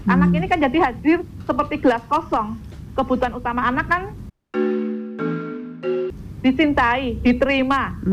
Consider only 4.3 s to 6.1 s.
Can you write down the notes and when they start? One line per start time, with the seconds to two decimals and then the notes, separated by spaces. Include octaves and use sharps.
4.54 A3 D4 F#4 B4
5.19 E3 B3 D4 A4
5.83 B3 F#4 C5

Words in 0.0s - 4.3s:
Mm. Anak ini kan jadi hadir seperti gelas kosong. Kebutuhan utama anak kan